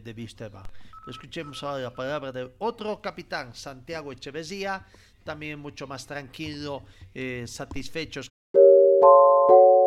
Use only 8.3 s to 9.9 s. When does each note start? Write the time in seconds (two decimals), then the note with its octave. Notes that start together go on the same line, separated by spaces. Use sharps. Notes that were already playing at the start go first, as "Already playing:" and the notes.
8.54 G4 A#4 C#5
9.01 A4 C#5 F5 A5 C6
9.49 F#4 A4 C#5 F#5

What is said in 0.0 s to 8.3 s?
de Vistema. Escuchemos ahora la palabra de otro capitán, Santiago Echeverría, también mucho más tranquilo, eh, satisfechos